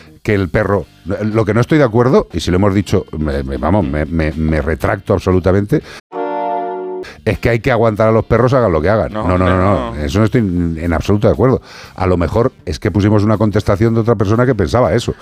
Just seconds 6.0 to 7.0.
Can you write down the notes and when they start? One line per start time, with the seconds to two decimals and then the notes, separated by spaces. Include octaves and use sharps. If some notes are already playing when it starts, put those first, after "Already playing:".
6.12 F#3 A#3 D4 A#4